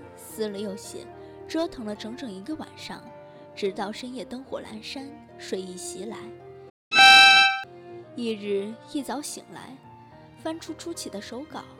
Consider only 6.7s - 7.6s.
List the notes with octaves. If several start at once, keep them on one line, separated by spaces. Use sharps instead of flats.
G5 E6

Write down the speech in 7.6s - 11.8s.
一日一早醒来，翻出初起的手稿，